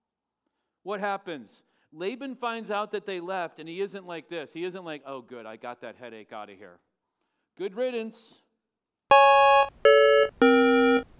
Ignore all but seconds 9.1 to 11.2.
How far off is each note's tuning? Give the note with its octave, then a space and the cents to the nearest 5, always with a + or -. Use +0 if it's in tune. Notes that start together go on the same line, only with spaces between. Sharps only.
C#5 +0 G#5 +5 C#6 -15
A4 -10 C#5 +35
C4 +0 A#4 +25